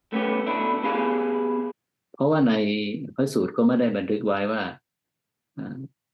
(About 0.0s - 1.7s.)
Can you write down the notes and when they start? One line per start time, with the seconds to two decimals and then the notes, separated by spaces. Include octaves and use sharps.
0.13 A3 B3 C#4 G4
0.47 B2 A3 D4 E4
0.83 B3 G4 G#4 F5 G#5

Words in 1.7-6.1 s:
เพราะว่าในพระสูตรก็ไม่ได้บันทึกไว้ว่าอ่า